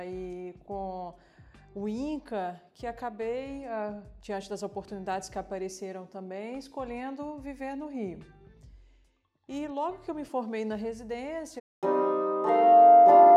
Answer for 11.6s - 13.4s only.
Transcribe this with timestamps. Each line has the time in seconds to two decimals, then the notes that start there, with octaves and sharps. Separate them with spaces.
11.83 G3 C4 D#4
12.44 A3 D#4 A#4 F5
13.06 G3 D4 F4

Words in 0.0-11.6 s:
e com o INCA que acabei, ah, diante das oportunidades que apareceram também, escolhendo viver no Rio. E logo que eu me formei na residência,